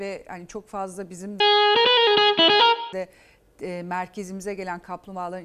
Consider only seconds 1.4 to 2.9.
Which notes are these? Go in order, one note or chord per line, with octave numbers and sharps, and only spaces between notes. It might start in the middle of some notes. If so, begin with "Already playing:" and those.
Already playing: G#4
A#4
B4
A#4
G#4
G#4
E4
G#4
A#4